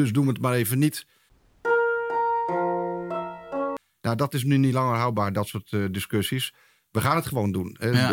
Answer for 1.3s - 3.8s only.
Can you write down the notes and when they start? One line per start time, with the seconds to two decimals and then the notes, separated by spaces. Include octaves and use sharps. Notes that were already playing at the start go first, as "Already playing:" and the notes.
1.65 A#4
2.10 A#5
2.48 F3
3.10 E5
3.52 C#4